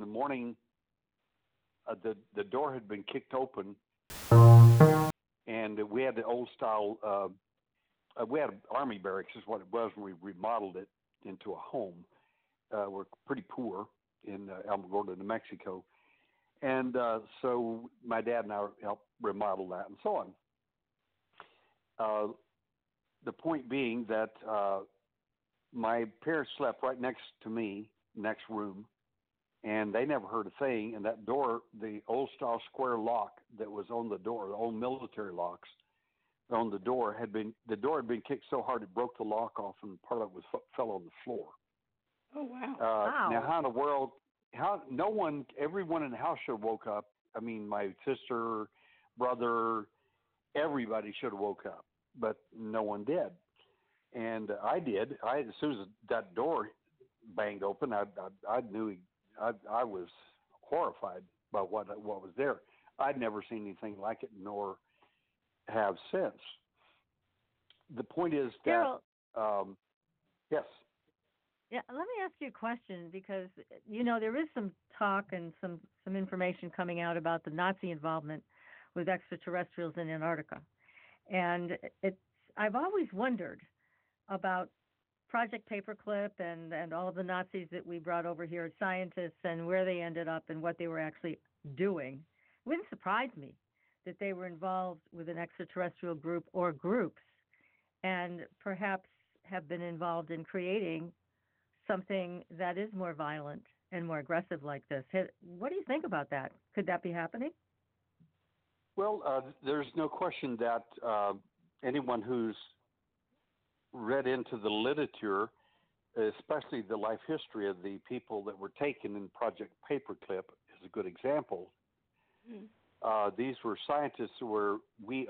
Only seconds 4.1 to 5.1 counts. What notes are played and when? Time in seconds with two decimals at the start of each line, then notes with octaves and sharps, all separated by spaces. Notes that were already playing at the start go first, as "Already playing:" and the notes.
4.31 A#2
4.80 D#3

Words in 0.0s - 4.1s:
the morning, uh, the the door had been kicked open,